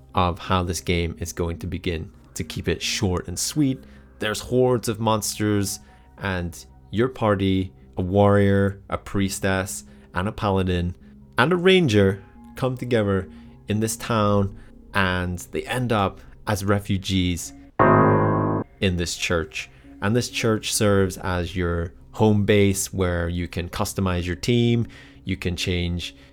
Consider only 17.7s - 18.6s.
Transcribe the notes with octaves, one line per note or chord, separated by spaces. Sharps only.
G#1 A2 D#3 G#3 C4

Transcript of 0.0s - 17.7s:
of how this game is going to begin. To keep it short and sweet, there's hordes of monsters, and your party, a warrior, a priestess, and a paladin, and a ranger come together in this town and they end up as refugees